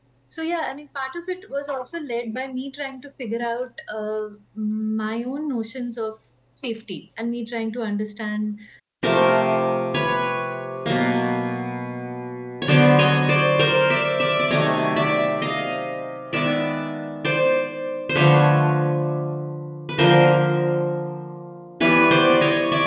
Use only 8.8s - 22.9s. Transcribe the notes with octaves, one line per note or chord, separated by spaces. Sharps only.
C3 F3 A3 A#4 C5
B4 C#5
B2 F#3 A#3
C#5
D3 F#3 B3 C5 D5
C#5 D#5
C5 D5
A#4 C5
D5 E5
D5 E5
D5
C3 D#3 F#3 A3 C#5 D#5
D5 E5
D#5 F5
D#3 G#3 B3 D5 E5
C5 D5
C5
D3 F3 A3 B4 C#5
B4
D3 F3 A#3 A#4 C5
E3 G3 B3 B4 C#5
C5 D5
D5
C#5 D#5
D5 E5